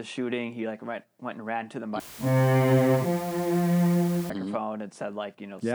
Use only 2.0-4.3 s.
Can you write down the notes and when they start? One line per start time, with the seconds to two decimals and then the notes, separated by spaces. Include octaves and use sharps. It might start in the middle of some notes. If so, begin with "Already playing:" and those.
2.22 C3
3.08 F3